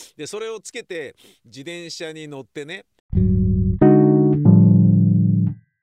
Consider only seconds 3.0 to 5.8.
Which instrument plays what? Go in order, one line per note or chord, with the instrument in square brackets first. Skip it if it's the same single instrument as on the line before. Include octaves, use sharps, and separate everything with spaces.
[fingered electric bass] D1 G2 F#3
[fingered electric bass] D3 [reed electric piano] G#3 D#4 F#4
[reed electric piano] A2 F3 G3